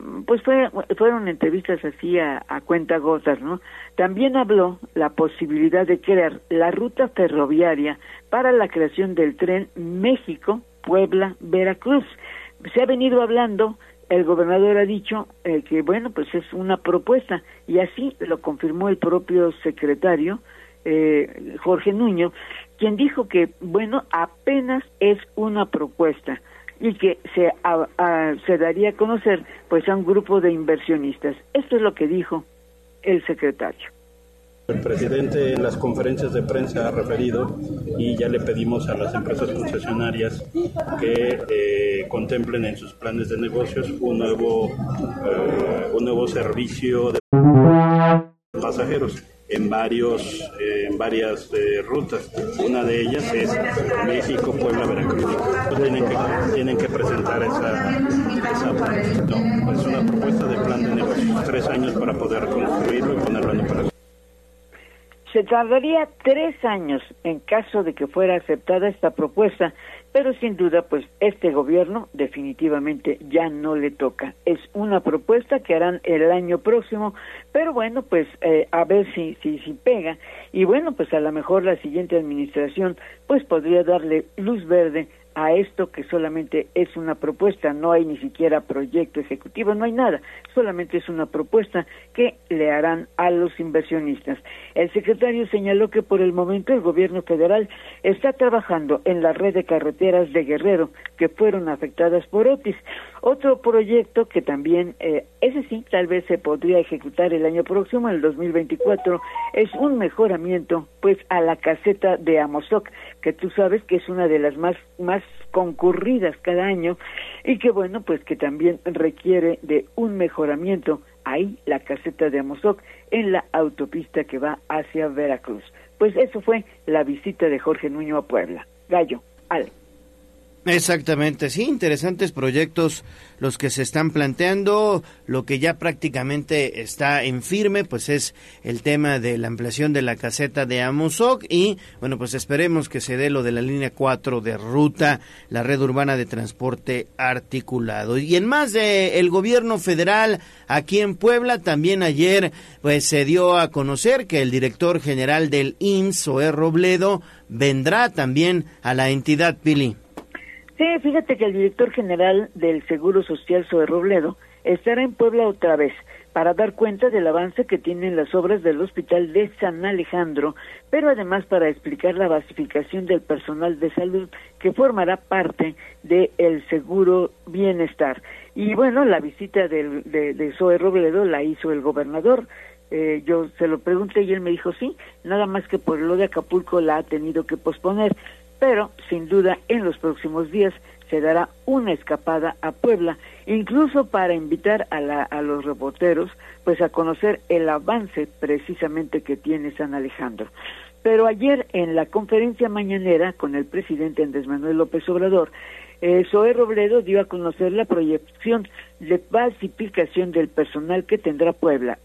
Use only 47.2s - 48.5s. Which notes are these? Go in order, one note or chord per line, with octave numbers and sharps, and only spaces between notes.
C#3
D3
C3
E3